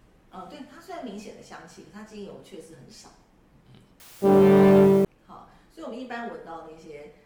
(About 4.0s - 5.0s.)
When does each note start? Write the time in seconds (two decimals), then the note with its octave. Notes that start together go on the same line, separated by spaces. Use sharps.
4.23 A2 D3 G3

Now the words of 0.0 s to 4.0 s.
哦，对，它虽然明显的香气，它精油确实很少。嗯，